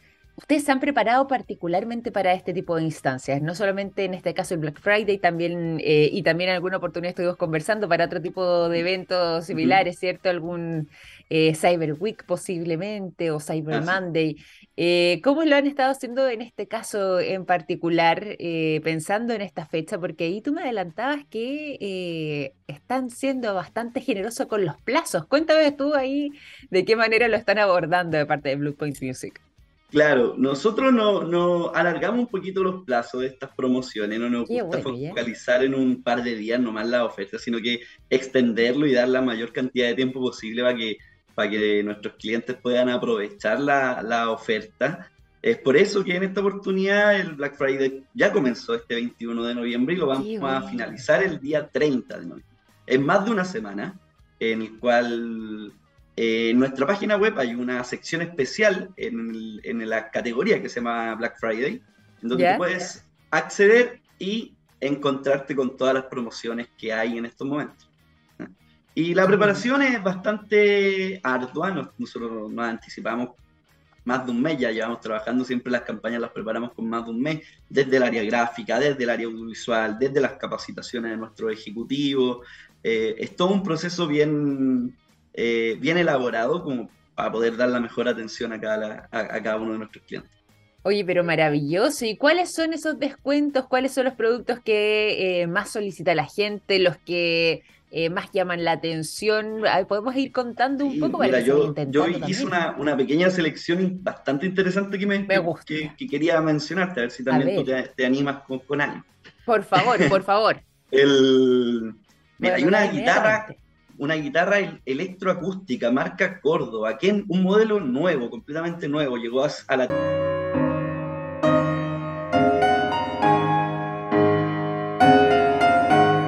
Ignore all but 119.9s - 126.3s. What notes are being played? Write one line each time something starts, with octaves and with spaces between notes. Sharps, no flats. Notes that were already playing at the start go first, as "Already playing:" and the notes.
Already playing: F#2 D#3 C#5
F2 D#3
F2 D#3 D#5
F2 C#3 F5
F#5
A#5
G#2 D#3 G#5
G#2 D#3
F2 C#3 F#5
F5
F5
G#2 D#3 F#5